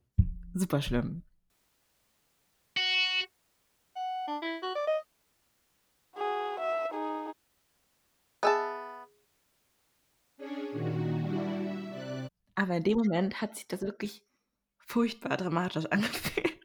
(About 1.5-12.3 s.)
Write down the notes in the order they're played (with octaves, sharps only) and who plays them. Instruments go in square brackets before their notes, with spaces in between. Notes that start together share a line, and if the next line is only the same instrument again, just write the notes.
[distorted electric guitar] F#4
[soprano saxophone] F#5
D4
E4
F#4
D5
D#5
[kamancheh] F#4 G#4
E5
D#4 G#4
[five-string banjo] B3 E5 A5 [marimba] G#4 D#5 G#5
[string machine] C#4 D4 G#4 C#5
A#2 D#3 F#4
G3 D4 E4 F#4
E5
C3 D5 F#6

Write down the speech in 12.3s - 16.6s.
Aber in dem Moment hat sich das wirklich furchtbar dramatisch angefühlt.